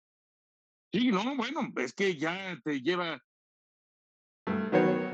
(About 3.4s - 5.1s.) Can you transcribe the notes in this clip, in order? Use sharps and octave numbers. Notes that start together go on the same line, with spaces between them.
G2 A3
D#3 F#3 B3 A#4 C5 C#5